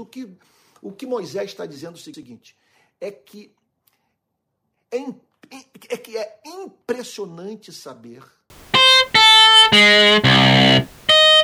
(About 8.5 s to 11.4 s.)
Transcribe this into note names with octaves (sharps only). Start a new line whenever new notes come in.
C5
A4
G#3
C2
D#5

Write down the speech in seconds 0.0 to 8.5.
O que, o que Moisés está dizendo é o seguinte: é que é, é que é impressionante saber